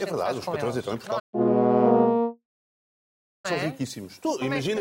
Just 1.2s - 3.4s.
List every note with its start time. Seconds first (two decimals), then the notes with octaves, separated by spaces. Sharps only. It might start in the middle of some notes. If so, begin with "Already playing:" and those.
1.34 B2 G#3 F4
1.82 A#3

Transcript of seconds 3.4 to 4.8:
são é? riquíssimos. Tu, imagina,